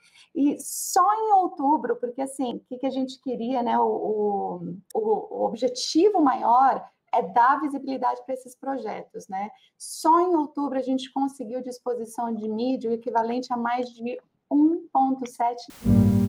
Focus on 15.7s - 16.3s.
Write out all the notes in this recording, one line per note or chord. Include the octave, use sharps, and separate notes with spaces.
A1 G2 G3 A#3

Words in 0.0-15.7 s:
E só em outubro, porque assim, o que, que a gente queria, né? O, o, o objetivo maior é dar visibilidade para esses projetos, né? Só em outubro a gente conseguiu disposição de mídia o equivalente a mais de 1,7